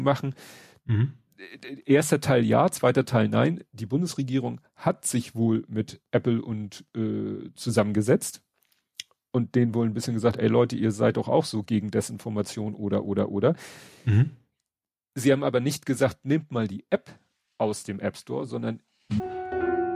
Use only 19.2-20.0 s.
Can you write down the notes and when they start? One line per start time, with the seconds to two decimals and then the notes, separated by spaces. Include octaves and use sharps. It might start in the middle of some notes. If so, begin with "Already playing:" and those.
Already playing: F#4
19.52 F#4
19.61 F4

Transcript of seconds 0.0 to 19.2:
machen. Mhm erster Teil ja, zweiter Teil nein. Die Bundesregierung hat sich wohl mit Apple und äh, zusammengesetzt und denen wohl ein bisschen gesagt, ey Leute, ihr seid doch auch so gegen Desinformation oder oder oder. Mhm. Sie haben aber nicht gesagt, nehmt mal die App aus dem App Store, sondern mhm.